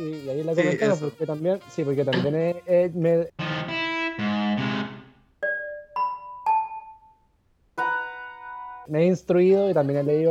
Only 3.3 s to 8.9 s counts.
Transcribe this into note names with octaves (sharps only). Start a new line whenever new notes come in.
D#3 F3
E4
G#2
C3 G#3
D5
B5
A5
B4 F#5 A#5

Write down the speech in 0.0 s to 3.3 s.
y, y ahí la Sí, comentamos, eso. porque también, sí, porque también he- he- me,